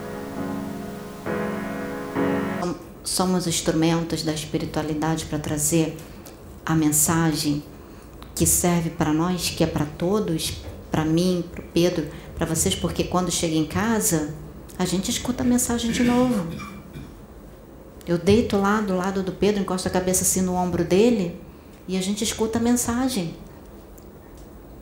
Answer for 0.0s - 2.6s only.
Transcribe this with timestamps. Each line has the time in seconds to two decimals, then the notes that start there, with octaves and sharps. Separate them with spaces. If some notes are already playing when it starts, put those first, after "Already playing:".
Already playing: G#1 F#2 C#3 E3 G#3
0.36 G#1 F#2 C#3 E3 G#3
1.26 G#1 F#2 C#3 E3 G#3
2.15 G#1 F#2 C#3 E3 G#3